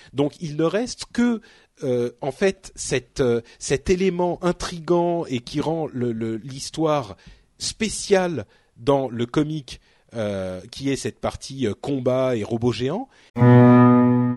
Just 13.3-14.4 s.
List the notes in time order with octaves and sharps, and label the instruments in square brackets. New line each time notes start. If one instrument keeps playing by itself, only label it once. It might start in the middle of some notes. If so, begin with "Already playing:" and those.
[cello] B2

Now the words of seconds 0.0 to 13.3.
Donc il ne reste que euh, en fait euh, cet élément intrigant et qui rend l'histoire spéciale dans le comic, euh, qui est cette partie combat et robots géants.